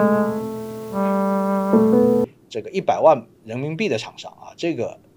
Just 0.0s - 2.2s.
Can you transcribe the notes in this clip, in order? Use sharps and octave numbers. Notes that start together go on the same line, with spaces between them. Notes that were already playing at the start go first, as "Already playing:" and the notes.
Already playing: G#3 A3
G3
A3
B3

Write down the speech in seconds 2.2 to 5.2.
这个一百万人民币的厂商啊，这个